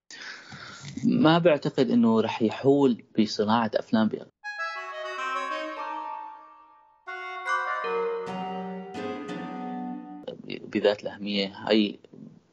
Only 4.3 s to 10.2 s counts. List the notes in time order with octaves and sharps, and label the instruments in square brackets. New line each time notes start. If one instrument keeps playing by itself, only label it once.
[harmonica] G#5
E5
F#4
D#5
F#4
C4
C#5
D#4
[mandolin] A5 A#5 D6 F6
[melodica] F#4 F5 F#5
[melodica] C5 F#5 B5 [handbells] D6 F#6 C7
[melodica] D5 D#5 F5
[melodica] F#3 [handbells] A#4
[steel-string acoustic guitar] F#3 G3 F#5 G5 A#5
B3 D4 E4 G#4 C5
F#3 B3 D4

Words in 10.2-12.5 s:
بذات الأهمية. هي